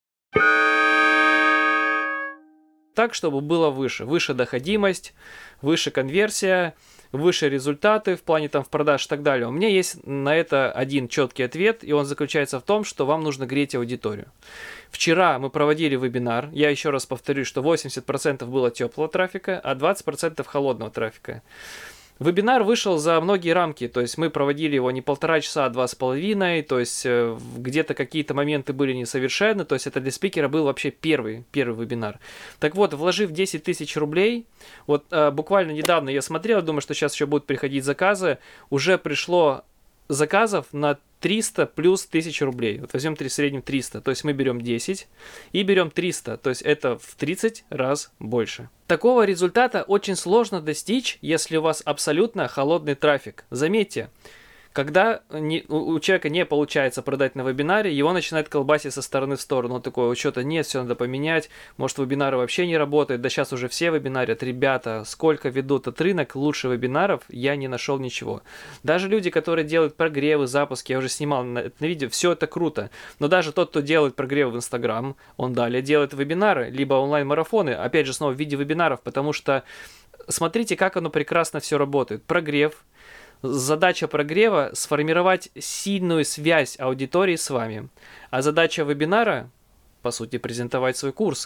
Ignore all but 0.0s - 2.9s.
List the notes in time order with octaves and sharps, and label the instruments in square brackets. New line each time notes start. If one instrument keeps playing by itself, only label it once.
[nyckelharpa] D#4 G5 [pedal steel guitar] A4 F#6 [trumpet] C#5 [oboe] D#6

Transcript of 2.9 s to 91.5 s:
так, чтобы было выше? Выше доходимость, выше конверсия, выше результаты в плане там в продаж и так далее. У меня есть на это один четкий ответ, и он заключается в том, что вам нужно греть аудиторию. Вчера мы проводили вебинар, я еще раз повторю, что 80% было теплого трафика, а 20% холодного трафика. Вебинар вышел за многие рамки, то есть мы проводили его не полтора часа, а два с половиной, то есть э, где-то какие-то моменты были несовершенны, то есть это для спикера был вообще первый, первый вебинар. Так вот, вложив 10 тысяч рублей, вот э, буквально недавно я смотрел, думаю, что сейчас еще будут приходить заказы, уже пришло заказов на 300 плюс 1000 рублей. Вот возьмем в среднем 300, то есть мы берем 10 и берем 300, то есть это в 30 раз больше. Такого результата очень сложно достичь, если у вас абсолютно холодный трафик. Заметьте, когда не, у, человека не получается продать на вебинаре, его начинает колбасить со стороны в сторону. Он такой, что-то нет, все надо поменять, может вебинары вообще не работают, да сейчас уже все вебинарят. Ребята, сколько ведут от рынок, лучше вебинаров, я не нашел ничего. Даже люди, которые делают прогревы, запуски, я уже снимал на, на видео, все это круто. Но даже тот, кто делает прогревы в Инстаграм, он далее делает вебинары, либо онлайн-марафоны, опять же, снова в виде вебинаров, потому что смотрите, как оно прекрасно все работает. Прогрев, Задача прогрева– сформировать сильную связь аудитории с вами. А задача вебинара по сути, презентовать свой курс,